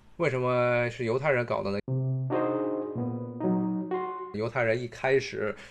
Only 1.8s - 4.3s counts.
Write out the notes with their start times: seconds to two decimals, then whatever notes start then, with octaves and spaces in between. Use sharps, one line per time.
1.88 C3
2.30 D4 D#4 F#4 G#4 C5 D#5
2.95 A#2 B3
3.40 F#3 D#4
3.91 F#4 C6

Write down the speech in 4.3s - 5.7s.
犹太人一开始，